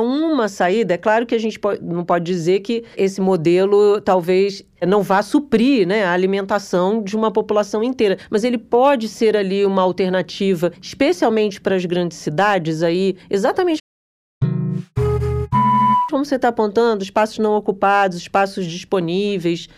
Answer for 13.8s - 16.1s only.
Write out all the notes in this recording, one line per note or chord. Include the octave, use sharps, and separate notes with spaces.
C3 D#3 F#3
D#2 B2 G#4
G#4
C3 G#3 A3 B5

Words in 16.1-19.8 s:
como você está apontando, espaços não ocupados, espaços disponíveis,